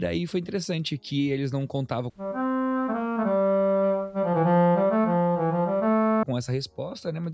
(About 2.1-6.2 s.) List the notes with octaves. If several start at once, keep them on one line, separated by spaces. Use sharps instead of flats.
G3
C4
A3
A#3
A3
G3
G3
F3
E3
F3
G3
A3
F3
E3
F3
G3
A3